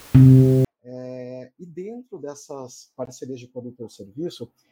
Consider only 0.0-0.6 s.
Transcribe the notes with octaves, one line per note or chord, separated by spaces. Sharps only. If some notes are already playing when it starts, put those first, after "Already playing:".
C3